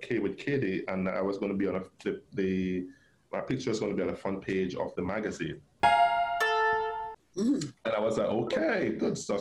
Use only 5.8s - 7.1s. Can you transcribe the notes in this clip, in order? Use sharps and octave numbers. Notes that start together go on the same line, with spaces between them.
F5 G#5 A#5
A4